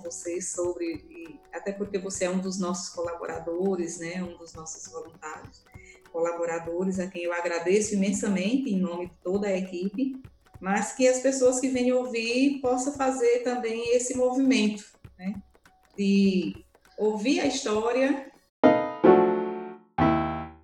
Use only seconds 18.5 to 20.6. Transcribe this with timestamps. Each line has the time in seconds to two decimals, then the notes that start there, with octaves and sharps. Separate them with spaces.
18.63 D#4 A4 B4 D#5 F5
19.04 F3 F#3 A3 D4 F#4
19.98 D#2 E4